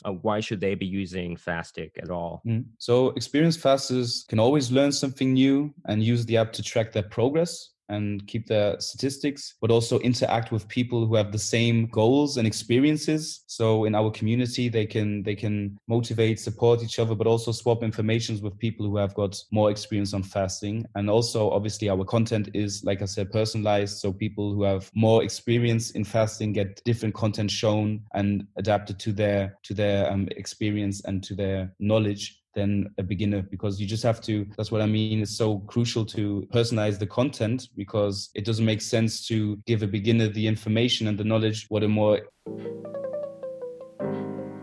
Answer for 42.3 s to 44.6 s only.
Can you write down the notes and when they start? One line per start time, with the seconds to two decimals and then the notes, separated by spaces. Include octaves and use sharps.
42.46 A2 E3 G3 A4
42.65 A#4
42.85 D5
42.94 C#5
43.04 C5
43.13 D5
43.23 C#5
43.43 C5
43.62 B4
43.81 C5
44.00 G#2 D#3 G3 C4 D5
44.38 C5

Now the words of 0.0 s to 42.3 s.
Uh, why should they be using Fastic at all? Mm. So experienced fasters can always learn something new and use the app to track their progress and keep the statistics, but also interact with people who have the same goals and experiences. So in our community, they can they can motivate, support each other, but also swap informations with people who have got more experience on fasting. And also, obviously, our content is, like I said, personalized. So people who have more experience in fasting get different content shown and adapted to their to their um, experience and to their knowledge than a beginner because you just have to that's what i mean it's so crucial to personalize the content because it doesn't make sense to give a beginner the information and the knowledge what a more